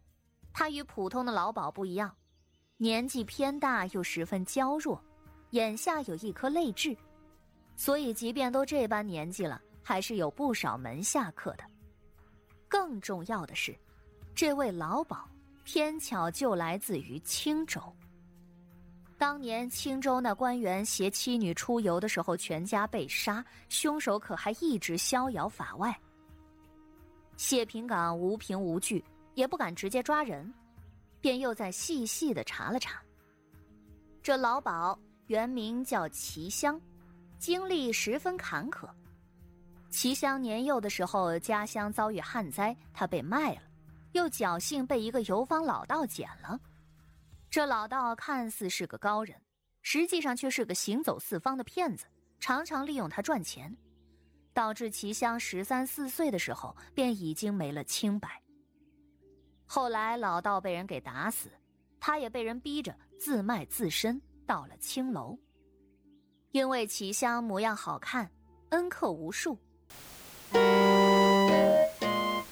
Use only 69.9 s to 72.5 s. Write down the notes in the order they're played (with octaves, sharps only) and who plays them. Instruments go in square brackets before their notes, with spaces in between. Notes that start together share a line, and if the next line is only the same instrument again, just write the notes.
[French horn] G3 [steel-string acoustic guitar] F#4 A#4 [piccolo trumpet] B5
[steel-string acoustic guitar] D#2 D#4
[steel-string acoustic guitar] A#2 G#3 [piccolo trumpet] C6